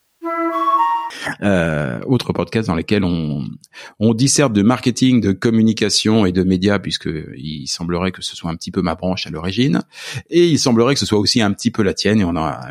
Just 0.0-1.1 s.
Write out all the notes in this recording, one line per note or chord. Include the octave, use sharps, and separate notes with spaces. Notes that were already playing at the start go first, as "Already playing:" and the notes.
E4
C#6
A#5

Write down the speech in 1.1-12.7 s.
euh, autre podcast dans lequel on on disserte de marketing, de communication et de médias puisque il semblerait que ce soit un petit peu ma branche à l'origine et il semblerait que ce soit aussi un petit peu la tienne et on a